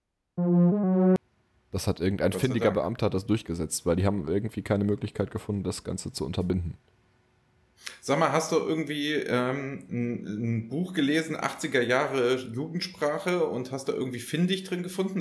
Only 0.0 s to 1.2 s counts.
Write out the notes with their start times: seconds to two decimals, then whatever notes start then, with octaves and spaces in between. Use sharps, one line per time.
0.37 F3
0.72 G#3
0.83 F#3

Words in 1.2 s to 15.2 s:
Das hat irgendein das findiger Beamter das durchgesetzt, weil die haben irgendwie keine Möglichkeit gefunden, das Ganze zu unterbinden. Sag mal, hast du irgendwie ähm, ein, ein, Buch gelesen, 80er Jahre Jugendsprache und hast da irgendwie findig drin gefunden?